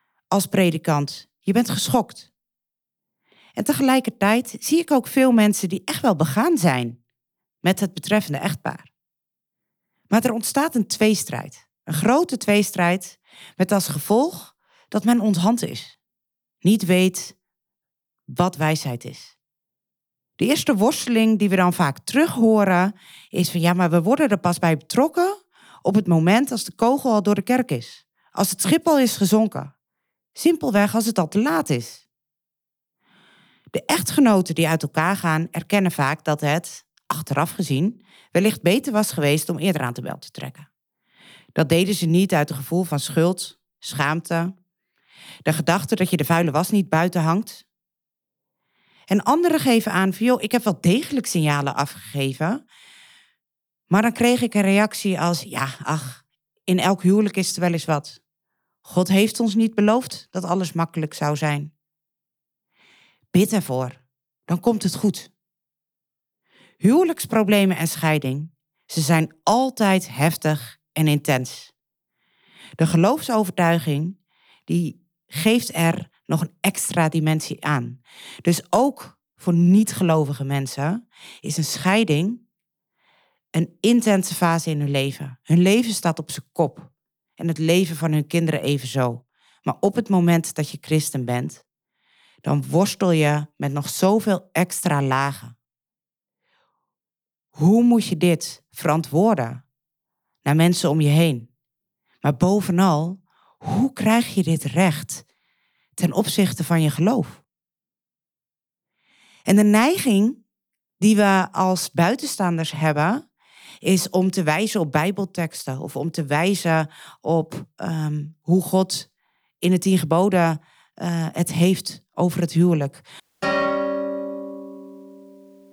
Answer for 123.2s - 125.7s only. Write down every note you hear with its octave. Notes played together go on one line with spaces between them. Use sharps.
G3 C#4 D#5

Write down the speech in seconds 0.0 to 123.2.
als predikant, je bent geschokt. En tegelijkertijd zie ik ook veel mensen die echt wel begaan zijn met het betreffende echtpaar. Maar er ontstaat een tweestrijd, een grote tweestrijd, met als gevolg dat men onthand is. Niet weet wat wijsheid is. De eerste worsteling die we dan vaak terug horen is van ja, maar we worden er pas bij betrokken op het moment als de kogel al door de kerk is. Als het schip al is gezonken. Simpelweg als het al te laat is. De echtgenoten die uit elkaar gaan erkennen vaak dat het, achteraf gezien, wellicht beter was geweest om eerder aan de bel te trekken. Dat deden ze niet uit een gevoel van schuld, schaamte de gedachte dat je de vuile was niet buiten hangt. En anderen geven aan van, joh, ik heb wel degelijk signalen afgegeven. Maar dan kreeg ik een reactie als, ja, ach, in elk huwelijk is er wel eens wat. God heeft ons niet beloofd dat alles makkelijk zou zijn. Bid ervoor, dan komt het goed. Huwelijksproblemen en scheiding, ze zijn altijd heftig en intens. De geloofsovertuiging die geeft er nog een extra dimensie aan. Dus ook voor niet-gelovige mensen is een scheiding een intense fase in hun leven. Hun leven staat op zijn kop en het leven van hun kinderen evenzo. Maar op het moment dat je christen bent, dan worstel je met nog zoveel extra lagen. Hoe moet je dit verantwoorden naar mensen om je heen? Maar bovenal, hoe krijg je dit recht ten opzichte van je geloof? En de neiging die we als buitenstaanders hebben, is om te wijzen op Bijbelteksten of om te wijzen op um, hoe God in het tien geboden uh, het heeft over het huwelijk.